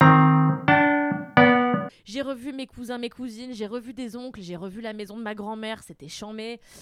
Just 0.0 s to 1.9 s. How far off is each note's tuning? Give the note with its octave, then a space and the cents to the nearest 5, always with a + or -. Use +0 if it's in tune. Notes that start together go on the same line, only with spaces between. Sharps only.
D#3 +0 C4 +0 A#5 +20
D4 -20 F#5 +40 A5 +15
B3 -15 D5 -30 F#5 +0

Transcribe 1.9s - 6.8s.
J'ai revu mes cousins, mes cousines, j'ai revu des oncles, j'ai revu la maison de ma grand-mère, c'était chambé.